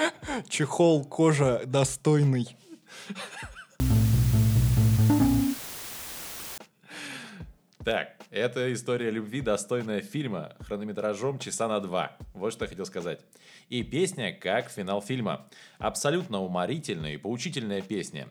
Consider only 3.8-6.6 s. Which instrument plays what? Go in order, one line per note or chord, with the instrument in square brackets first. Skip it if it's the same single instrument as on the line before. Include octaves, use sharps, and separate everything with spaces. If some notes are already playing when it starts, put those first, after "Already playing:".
Already playing: [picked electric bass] B1 C4
A2
B1
A2
B1
A2
A2
D4
A#1 B3 C#4